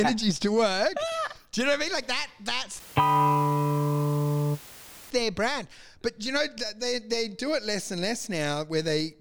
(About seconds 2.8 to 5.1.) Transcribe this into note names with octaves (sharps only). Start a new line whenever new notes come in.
D3 G5 B5 D#6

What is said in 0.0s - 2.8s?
Energies to work. Do you know what I mean? Like that. That's